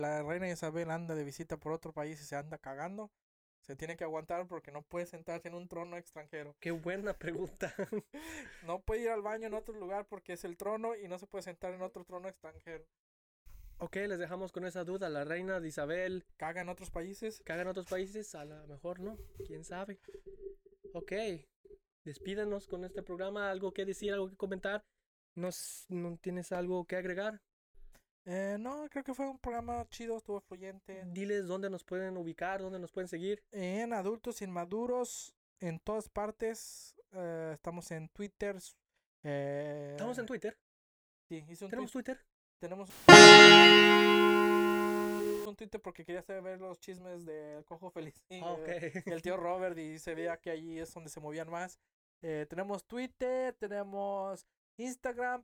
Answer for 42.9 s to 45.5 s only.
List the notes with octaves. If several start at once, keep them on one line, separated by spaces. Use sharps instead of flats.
G#3 F4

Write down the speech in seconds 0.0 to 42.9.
la reina Isabel anda de visita por otro país y se anda cagando, se tiene que aguantar porque no puede sentarse en un trono extranjero. qué buena pregunta. No puede ir al baño en otro lugar porque es el trono y no se puede sentar en otro trono extranjero. Ok, les dejamos con esa duda. La reina de Isabel Caga en otros países. caga en otros países, a lo mejor no, quién sabe. Ok, despídanos con este programa, algo que decir, algo que comentar. ¿No, no tienes algo que agregar? Eh, no, creo que fue un programa chido, estuvo fluyente. Diles dónde nos pueden ubicar, dónde nos pueden seguir. En Adultos Inmaduros, en todas partes. eh, estamos en Twitter. eh, Estamos en Twitter. Sí, hice un ¿Tenemos Twitter? Tenemos